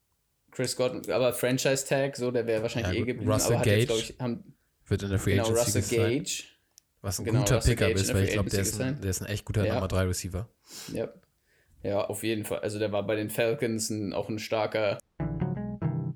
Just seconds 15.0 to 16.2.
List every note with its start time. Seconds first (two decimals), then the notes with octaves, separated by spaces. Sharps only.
15.20 A#1 D3 E3
15.41 G#2 C#3 F3 F#3
15.55 B1 G#3
15.82 G2 C3 D#3 E3